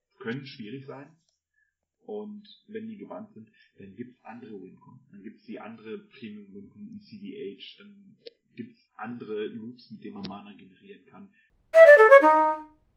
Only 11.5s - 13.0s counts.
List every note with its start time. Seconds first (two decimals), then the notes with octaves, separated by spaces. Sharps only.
11.75 E5
11.86 D5
11.98 A4
12.10 C#5
12.22 D#4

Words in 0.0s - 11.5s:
können schwierig sein. Und wenn die gebannt sind, dann gibt's andere Wincon. Dann gibt's die andere Premium Wincon in CDH. Dann gibt's andere Loops, mit denen man Mana generieren kann.